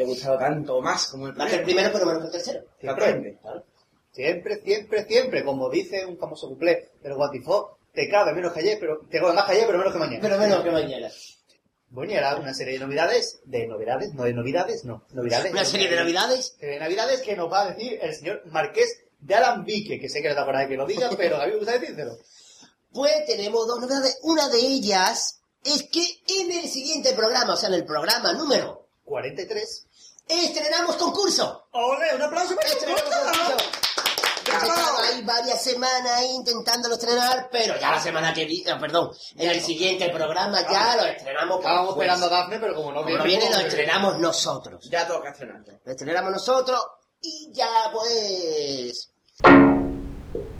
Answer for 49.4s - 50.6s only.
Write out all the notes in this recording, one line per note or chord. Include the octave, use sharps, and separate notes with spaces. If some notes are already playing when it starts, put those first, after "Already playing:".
C#2 F#2 F3 F#4 A4 C5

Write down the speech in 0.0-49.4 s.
gustado tanto más como el que el primero. primero, pero menos que el tercero. Claro. Siempre, siempre, siempre, como dice un famoso cuplé del Guatifó, te cabe menos que ayer, pero te cabe más que ayer, pero menos que mañana. Pero menos que mañana. Bueno, y ahora una serie de novedades, de novedades, no de novedades, no, novedades. Una serie de navidades. Serie de navidades que nos va a decir el señor Marqués de Alambique, que sé que no te acuerdas de que lo diga, pero a mí me gusta decírselo. Pues tenemos dos novedades. Una de ellas es que en el siguiente programa, o sea, en el programa número, 43. estrenamos concurso. ¡Ole! ¡Un aplauso para el Estrenamos concurso. Estado ahí varias semanas intentándolo estrenar, pero ya la semana que viene, perdón, en el siguiente programa ya lo estrenamos. Estábamos esperando a Dafne, pero como no Como viene... no viene, lo pues- estrenamos nosotros. Ya toca estrenarlo. Lo estrenamos nosotros y ya pues...